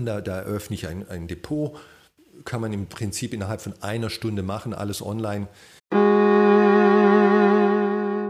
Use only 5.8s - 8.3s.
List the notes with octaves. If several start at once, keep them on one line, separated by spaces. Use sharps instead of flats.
G#3 F#4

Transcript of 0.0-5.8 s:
Da, da eröffne ich ein, ein Depot, kann man im Prinzip innerhalb von einer Stunde machen, alles online.